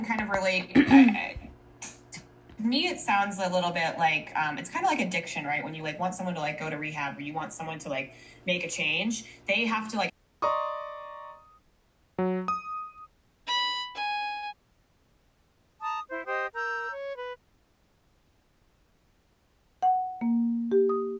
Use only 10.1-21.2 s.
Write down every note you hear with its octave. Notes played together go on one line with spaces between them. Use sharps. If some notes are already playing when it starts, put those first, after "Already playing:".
D5 D#5 A#5 C6 C#6 D#6
F#3
D#6
B5
G#5
A5 A#5 D#6
E4 C5
G4 C5 D#5 D#6
A#4 A#5 E6 G6
C#5
B4
F#5
A#3
G4
D#6